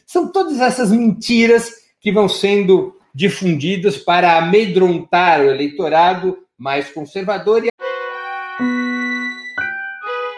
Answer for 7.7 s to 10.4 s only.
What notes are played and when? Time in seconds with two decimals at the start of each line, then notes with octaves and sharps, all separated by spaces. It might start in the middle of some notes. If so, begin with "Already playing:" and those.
7.81 F#4 B4 C5
8.11 G5
8.59 B3 B6
9.58 G5 F#6 D7
10.02 G#4 B4 D#6